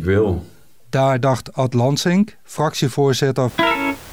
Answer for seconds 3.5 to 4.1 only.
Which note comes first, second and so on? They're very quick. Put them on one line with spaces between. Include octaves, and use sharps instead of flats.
E4 A#4 E5 A4 C#4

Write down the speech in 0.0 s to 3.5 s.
wil. Daar dacht Ad Lansink, fractievoorzitter